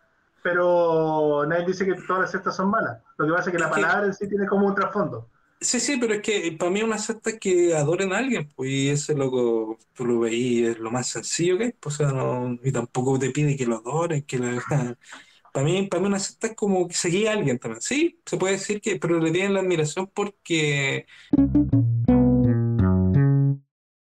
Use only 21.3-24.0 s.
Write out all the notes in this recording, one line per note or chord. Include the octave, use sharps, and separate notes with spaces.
D4
C2 C#4
D4
A#2 C#4
C2 B3
A#2
F#2
C#3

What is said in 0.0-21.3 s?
Pero nadie dice que todas las sectas son malas. Lo que pasa es que la Es que- palabra en sí tiene como un trasfondo. Sí, sí, pero es que para mí una secta es que adoren a alguien, pues, y ese loco, tú lo veís, es lo más sencillo que hay, pues, o sea, no, y tampoco te pide que lo adoren, que la, para mí, para mí una secta es como que seguía a alguien también, sí, se puede decir que, pero le tienen la admiración porque,